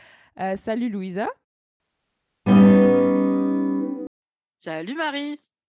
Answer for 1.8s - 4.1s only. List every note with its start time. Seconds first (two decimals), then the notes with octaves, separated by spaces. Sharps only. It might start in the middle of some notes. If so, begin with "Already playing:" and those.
2.46 G3 B3 C#4 D#4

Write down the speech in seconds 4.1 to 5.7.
Salut Marie,